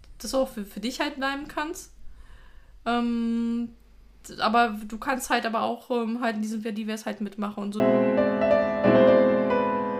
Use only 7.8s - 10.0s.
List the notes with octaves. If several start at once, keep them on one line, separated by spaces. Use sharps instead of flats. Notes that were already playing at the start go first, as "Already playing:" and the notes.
Already playing: B2 G#3 C4 E4 E5
D5
E5
D5
B2 G#3 C4 E4 D5
C5
D5
B4